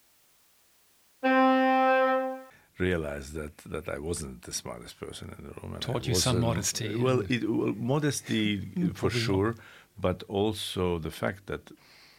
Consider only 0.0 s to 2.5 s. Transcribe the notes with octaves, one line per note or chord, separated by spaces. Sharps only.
C4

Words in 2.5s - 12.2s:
realize that that I wasn't the smartest person in the room. And Taught you some modesty. Well, it, well modesty mm, for sure, not. but also the fact that